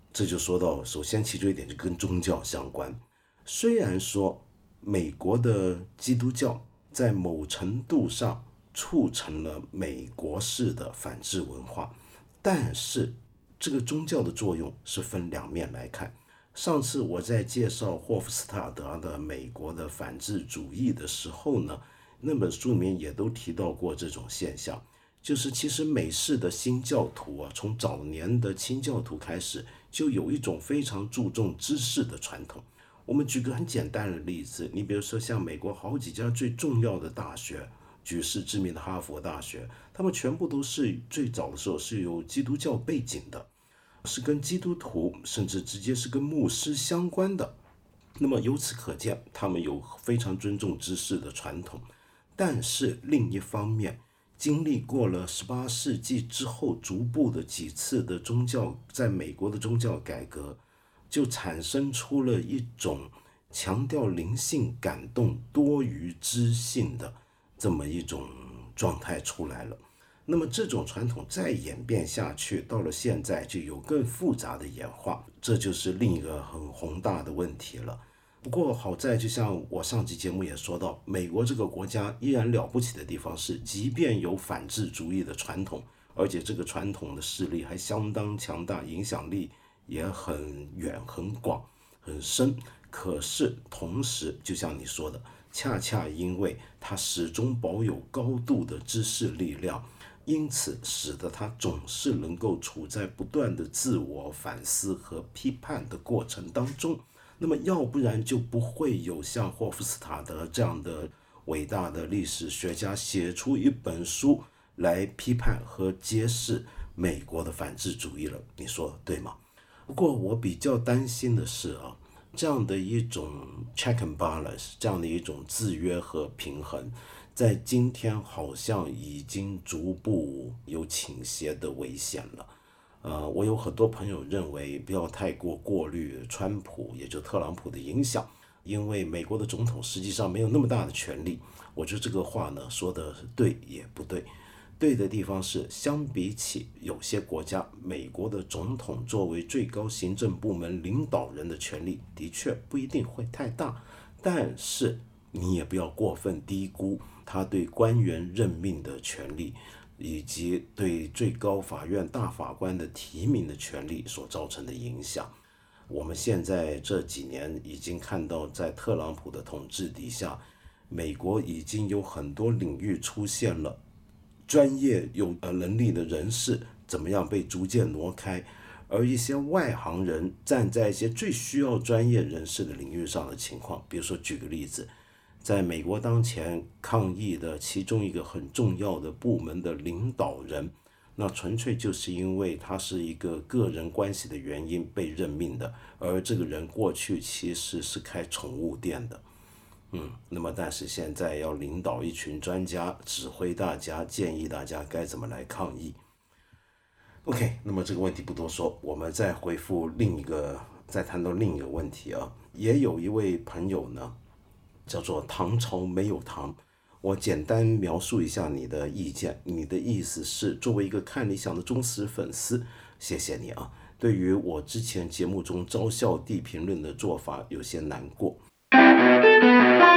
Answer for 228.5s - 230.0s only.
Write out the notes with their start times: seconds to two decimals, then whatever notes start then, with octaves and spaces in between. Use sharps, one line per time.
228.74 C4 E4
228.99 B2
229.23 A4
229.42 B3
229.60 B2
229.80 F4 C6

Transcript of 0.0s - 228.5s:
这就说到，首先其中一点就跟宗教相关。虽然说美国的基督教在某程度上促成了美国式的反制文化，但是这个宗教的作用是分两面来看。上次我在介绍霍夫斯塔德的美国的反智主义的时候呢，那本书里面也都提到过这种现象，就是其实美式的新教徒啊，从早年的清教徒开始，就有一种非常注重知识的传统。我们举个很简单的例子，你比如说像美国好几家最重要的大学，举世知名的哈佛大学，他们全部都是最早的时候是有基督教背景的。是跟基督徒，甚至直接是跟牧师相关的。那么由此可见，他们有非常尊重知识的传统。但是另一方面，经历过了十八世纪之后，逐步的几次的宗教在美国的宗教改革，就产生出了一种强调灵性感动多于知性的这么一种状态出来了。那么这种传统再演变下去，到了现在就有更复杂的演化，这就是另一个很宏大的问题了。不过好在，就像我上集节目也说到，美国这个国家依然了不起的地方是，即便有反智主义的传统，而且这个传统的势力还相当强大，影响力也很远、很广、很深。可是同时，就像你说的，恰恰因为它始终保有高度的知识力量。因此，使得他总是能够处在不断的自我反思和批判的过程当中。那么，要不然就不会有像霍夫斯塔德这样的伟大的历史学家写出一本书来批判和揭示美国的反智主义了。你说对吗？不过，我比较担心的是啊，这样的一种 check and balance，这样的一种制约和平衡。在今天，好像已经逐步有倾斜的危险了。呃，我有很多朋友认为不要太过过滤川普，也就特朗普的影响，因为美国的总统实际上没有那么大的权力。我觉得这个话呢说的对也不对。对的地方是，相比起有些国家，美国的总统作为最高行政部门领导人的权力，的确不一定会太大。但是你也不要过分低估他对官员任命的权利，以及对最高法院大法官的提名的权利所造成的影响。我们现在这几年已经看到，在特朗普的统治底下，美国已经有很多领域出现了。专业有呃能力的人士怎么样被逐渐挪开，而一些外行人站在一些最需要专业人士的领域上的情况，比如说举个例子，在美国当前抗疫的其中一个很重要的部门的领导人，那纯粹就是因为他是一个个人关系的原因被任命的，而这个人过去其实是开宠物店的。嗯，那么但是现在要领导一群专家，指挥大家，建议大家该怎么来抗议。OK，那么这个问题不多说，我们再回复另一个，再谈到另一个问题啊。也有一位朋友呢，叫做唐朝没有唐，我简单描述一下你的意见。你的意思是，作为一个看理想的忠实粉丝，谢谢你啊。对于我之前节目中嘲笑地评论的做法有些难过。